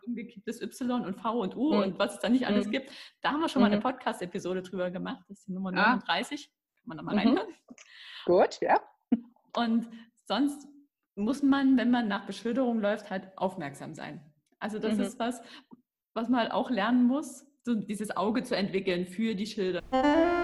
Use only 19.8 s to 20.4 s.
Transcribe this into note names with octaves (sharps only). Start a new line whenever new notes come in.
C4
D4
E4
F4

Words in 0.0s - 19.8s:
umgekipptes Y und V und U mhm. und was es da nicht alles mhm. gibt. Da haben wir schon mal eine mhm. Podcast-Episode drüber gemacht. Das ist die Nummer 39. Ah. Kann man da mal mhm. reinhören. Gut, ja. Und sonst muss man, wenn man nach Beschilderung läuft, halt aufmerksam sein. Also das mhm. ist was, was man halt auch lernen muss, so dieses Auge zu entwickeln für die Schilder.